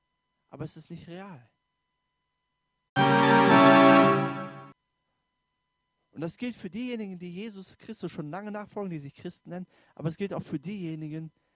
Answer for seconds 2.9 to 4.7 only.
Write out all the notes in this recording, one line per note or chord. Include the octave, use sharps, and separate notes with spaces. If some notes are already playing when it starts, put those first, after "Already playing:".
C#3 G3 A#3 G5
A5
C#3 G3 C#4 E4 A5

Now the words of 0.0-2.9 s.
aber es ist nicht real.